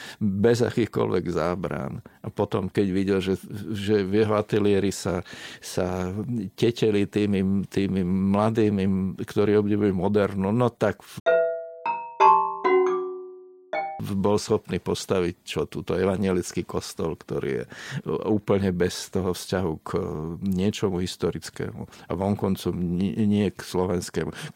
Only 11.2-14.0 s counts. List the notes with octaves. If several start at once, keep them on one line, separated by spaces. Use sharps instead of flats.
B4 E5
A#5
G4 D#5 A5 A#5 C6 C#6
C#4 F#4 F#5 B5
D6
D#5 G5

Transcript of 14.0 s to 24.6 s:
bol schopný postaviť čo túto evangelický kostol, ktorý je úplne bez toho vzťahu k niečomu historickému a vonkoncom nie k slovenskému.